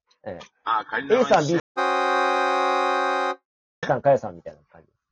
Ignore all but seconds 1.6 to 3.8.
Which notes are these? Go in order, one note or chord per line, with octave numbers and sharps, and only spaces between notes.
C#4 F#4 C5 G5 D#6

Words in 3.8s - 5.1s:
さん、かやさんみたいな感じ。